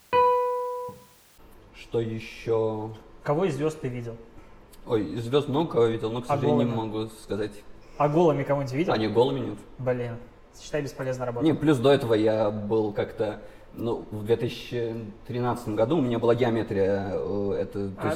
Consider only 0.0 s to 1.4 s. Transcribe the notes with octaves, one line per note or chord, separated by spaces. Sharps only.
B4